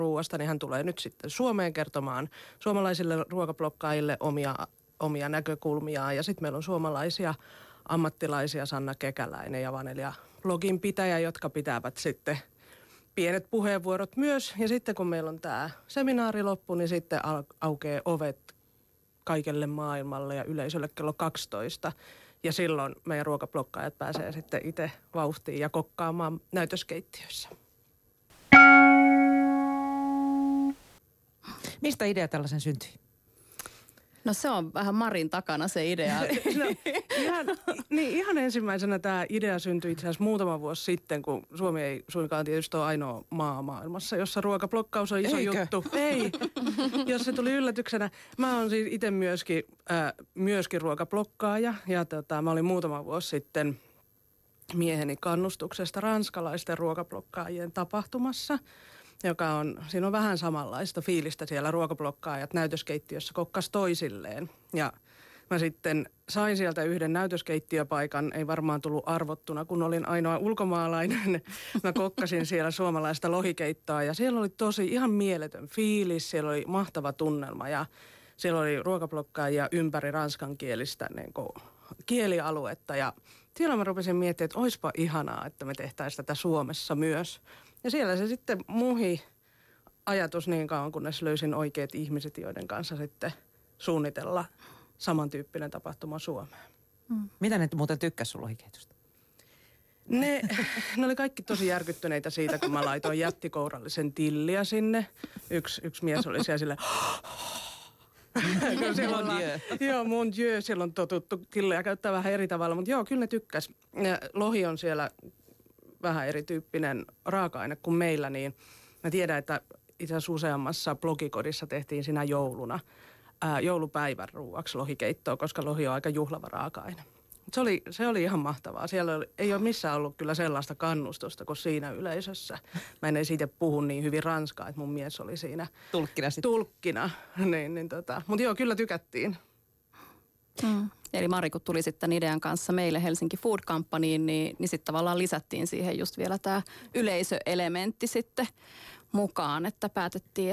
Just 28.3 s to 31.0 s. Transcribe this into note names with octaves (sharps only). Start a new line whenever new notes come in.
C#4 F#5 F6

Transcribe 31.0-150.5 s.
Mistä idea tällaisen syntyi? No se on vähän Marin takana se idea. no, ihan, niin, ihan ensimmäisenä tämä idea syntyi itse asiassa muutama vuosi sitten, kun Suomi ei suinkaan tietysti ole ainoa maa maailmassa, jossa ruokablokkaus on iso Eikö? juttu. Ei, jos se tuli yllätyksenä. Mä oon siis itse myöskin, äh, myöskin ruokablokkaaja ja tota, mä olin muutama vuosi sitten mieheni kannustuksesta ranskalaisten ruokablokkaajien tapahtumassa, joka on, siinä on vähän samanlaista fiilistä siellä ruokablokkaajat näytöskeittiössä kokkas toisilleen. Ja mä sitten sain sieltä yhden näytöskeittiöpaikan, ei varmaan tullut arvottuna, kun olin ainoa ulkomaalainen. Mä kokkasin siellä suomalaista lohikeittoa ja siellä oli tosi ihan mieletön fiilis, siellä oli mahtava tunnelma ja siellä oli ruokablokkaajia ympäri ranskankielistä niin kuin, kielialuetta ja siellä mä rupesin miettimään, että oispa ihanaa, että me tehtäisiin tätä Suomessa myös. Ja siellä se sitten muhi ajatus niin kauan, kunnes löysin oikeat ihmiset, joiden kanssa sitten suunnitella samantyyppinen tapahtuma Suomeen. Mm. Mitä ne muuten tykkäsivät sun lohikeitosta? Ne, ne oli kaikki tosi järkyttyneitä siitä, kun mä laitoin jättikourallisen tilliä sinne. Yksi, yksi mies oli siellä sille siellä on, joo, mon dieu, siellä on totuttu killejä käyttää vähän eri tavalla, mutta joo, kyllä ne tykkäs. Ja lohi on siellä vähän erityyppinen raaka-aine kuin meillä, niin mä tiedän, että itse asiassa useammassa blogikodissa tehtiin sinä jouluna ää, joulupäivän ruuaksi lohikeittoa, koska lohi on aika juhlava raaka-aine. Se oli, se oli ihan mahtavaa. Siellä oli, ei ole missään ollut kyllä sellaista kannustusta kuin siinä yleisössä. Mä en siitä puhu niin hyvin ranskaa, että mun mies oli siinä tulkkina. Sit. Tulkkina, niin, niin tota. Mutta joo, kyllä tykättiin. Hmm. Eli Mari, kun tuli sitten idean kanssa meille Helsinki Food Companyin, niin, niin sitten tavallaan lisättiin siihen just vielä tämä yleisöelementti sitten mukaan, että päätettiin,